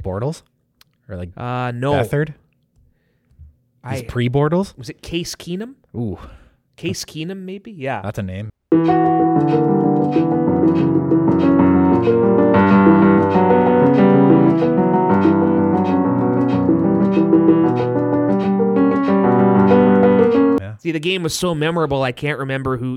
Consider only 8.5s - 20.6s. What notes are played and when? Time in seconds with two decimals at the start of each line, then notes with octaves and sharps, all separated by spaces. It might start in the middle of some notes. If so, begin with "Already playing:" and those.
8.72 E3
8.88 F#4
9.04 F#4
9.20 E3
9.36 D3
9.52 A#3
9.68 G3
9.84 D3
9.99 B3
10.16 E3
10.32 B3
10.47 F#2
10.63 E3
10.79 C#3
10.95 E3
11.11 E3
11.27 F#2
11.43 C#4
11.59 F#2
11.74 F#3
11.91 A#2
12.07 A#3
12.23 G3
12.38 D4
12.54 G2
12.71 G2
12.86 E3
13.02 G2
13.18 G2
13.35 F#3
13.50 B3
13.67 B3
13.81 C#3
13.98 G3
14.14 C#3
14.30 E3
14.46 E4
14.62 B3
14.77 F#3
14.93 F#3
15.10 G2
15.25 E3
15.41 B3
15.58 G2
15.73 F#3
15.89 C#4
16.04 B2
16.21 B2
16.37 C#4
16.53 F#2
16.69 E3
16.84 G3
17.00 G3
17.17 E3
17.33 E3
17.48 E3
17.64 B2
17.80 B3
17.95 D4
18.13 D4
18.28 G3
18.43 G3
18.59 A#3
18.76 C#4
18.91 C#4
19.08 G3
19.24 B2
19.39 G3
19.55 G2
19.71 B3
19.87 G2
20.03 B3
20.19 A#3
20.34 C#4